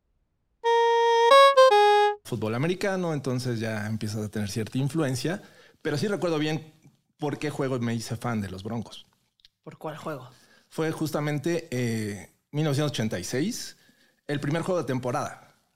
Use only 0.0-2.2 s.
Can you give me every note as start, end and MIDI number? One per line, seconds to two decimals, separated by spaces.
0.65 1.30 70
1.31 1.48 73
1.57 1.66 72
1.71 2.08 68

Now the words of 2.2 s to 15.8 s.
fútbol americano. Entonces ya empiezas a tener cierta influencia. Pero sí recuerdo bien por qué juego me hice fan de los Broncos. ¿Por cuál juego? Fue justamente 1986, eh, el primer juego de temporada